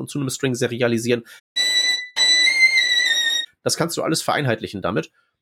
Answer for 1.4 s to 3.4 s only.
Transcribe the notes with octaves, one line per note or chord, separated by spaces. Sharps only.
B6
B6
C7
B6
A#6